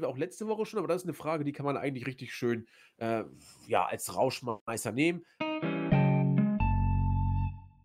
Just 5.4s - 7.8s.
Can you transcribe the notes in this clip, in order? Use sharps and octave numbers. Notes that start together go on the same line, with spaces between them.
D#4
E3 G3 C#4
C#3 F#3 D#5 G5 A5
G#3
F#1 A5